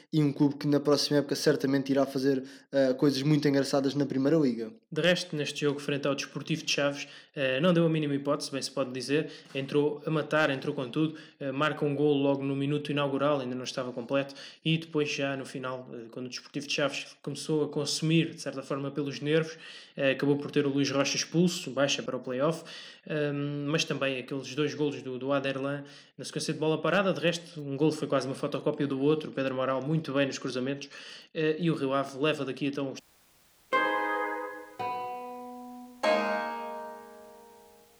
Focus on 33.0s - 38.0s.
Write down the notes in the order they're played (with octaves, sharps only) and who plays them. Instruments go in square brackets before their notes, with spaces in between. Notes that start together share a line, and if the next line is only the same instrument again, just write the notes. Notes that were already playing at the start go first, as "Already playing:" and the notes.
[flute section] D#4 G#4 B4 [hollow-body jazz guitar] C5
[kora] B3
[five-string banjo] G#3 A#3 D#4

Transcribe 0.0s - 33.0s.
e um clube que na próxima época certamente irá fazer uh, coisas muito engraçadas na Primeira Liga. De resto, neste jogo frente ao Desportivo de Chaves, uh, não deu a mínima hipótese, bem se pode dizer, entrou a matar, entrou com tudo, uh, marca um gol logo no minuto inaugural, ainda não estava completo, e depois já no final, quando o Desportivo de Chaves começou a consumir, de certa forma, pelos nervos, acabou por ter o Luís Rocha expulso, baixa para o playoff, um, mas também aqueles dois golos do, do Aderlan na sequência de bola parada, de resto um golo foi quase uma fotocópia do outro, Pedro Moral muito bem nos cruzamentos, uh, e o Rio Ave leva daqui então os